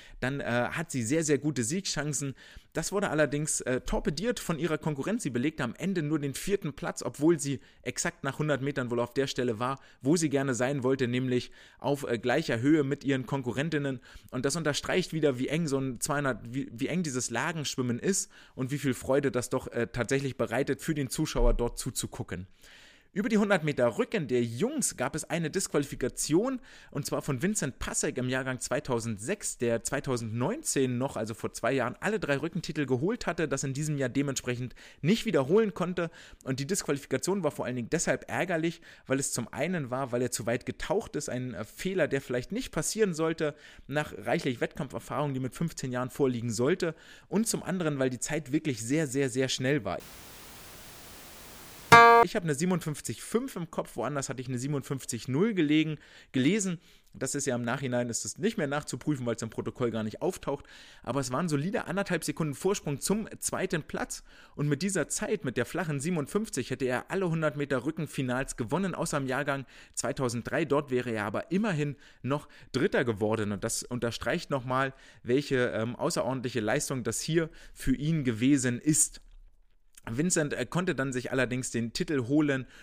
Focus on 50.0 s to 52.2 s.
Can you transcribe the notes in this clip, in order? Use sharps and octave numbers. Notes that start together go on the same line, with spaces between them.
A#3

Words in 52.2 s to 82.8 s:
Ich habe eine 57,5 im Kopf, woanders hatte ich eine 57 1.50 gelegen, gelesen. Das ist ja im Nachhinein, ist es nicht mehr nachzuprüfen, weil es im Protokoll gar nicht auftaucht. Aber es waren solide anderthalb Sekunden Vorsprung zum zweiten Platz. Und mit dieser Zeit, mit der flachen 57, hätte er alle 100 Meter Rückenfinals gewonnen, außer im Jahrgang 2003. Dort wäre er aber immerhin noch Dritter geworden. Und das unterstreicht nochmal, welche ähm, außerordentliche Leistung das hier für ihn gewesen ist. Vincent äh, konnte dann sich allerdings den Titel holen